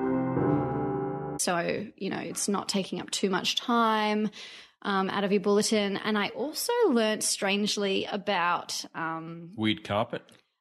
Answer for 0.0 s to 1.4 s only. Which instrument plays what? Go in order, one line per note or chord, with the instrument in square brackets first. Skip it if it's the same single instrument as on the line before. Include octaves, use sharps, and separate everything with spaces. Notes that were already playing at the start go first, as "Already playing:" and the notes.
Already playing: [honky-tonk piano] C2 C3 F3 G4 C5
D2 D3 G3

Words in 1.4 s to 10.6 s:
So, you know, it's not taking up too much time. Um, out of your bulletin. And I also learnt strangely about um, weird carpet.